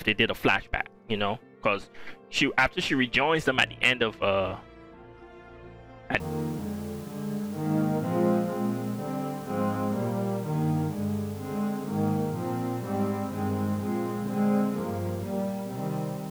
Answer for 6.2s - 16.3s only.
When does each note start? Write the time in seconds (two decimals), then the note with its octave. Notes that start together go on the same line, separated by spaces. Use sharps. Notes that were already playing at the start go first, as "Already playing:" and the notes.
Already playing: F2 D#3 A#3
6.56 F2 D3 G#3
7.04 G2 D3 G#3
7.52 G#2 D#3 A#3
8.00 A#2 F3 G#3 C4
8.48 A#2 G#3 C4
8.96 D3 G3 C4
9.44 G#2 F3 G#3 C4
9.92 A#2 G3 A#3
10.41 G2 D#3 A#3
10.88 G2 D3 G#3
11.36 D3 G#3 C4
11.85 G#2 D#3 A#3
12.33 A#2 F3 C4
12.81 G#2 G3 C4
13.28 G2 D#3 G#3 C4
13.76 A#2 F3 G#3 C4
14.25 D3 G#3 C4
14.72 G2 F3 A#3
15.20 A#2 G3 A#3
15.68 C3 D#3 G3 C4